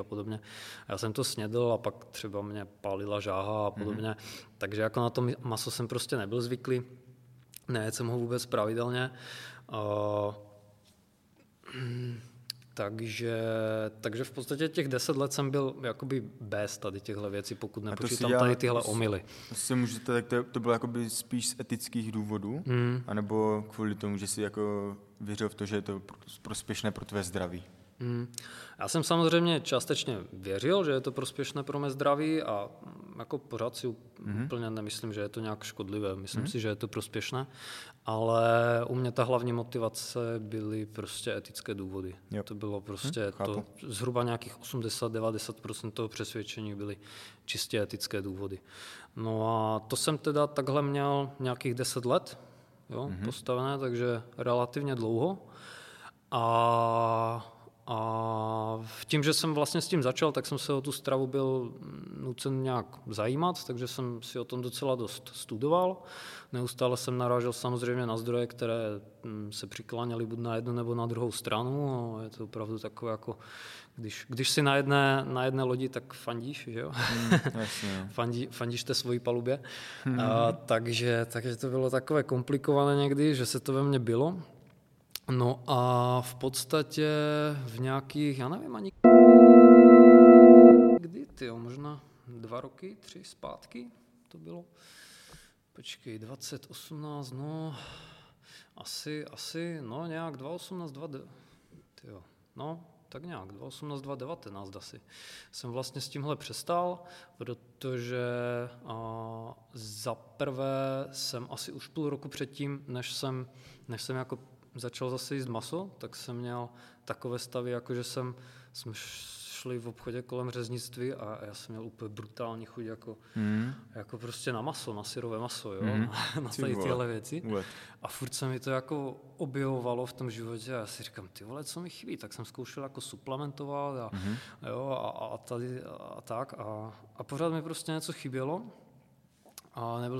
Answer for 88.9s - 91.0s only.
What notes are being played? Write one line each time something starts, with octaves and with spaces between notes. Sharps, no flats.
A#3 B3 F4 E5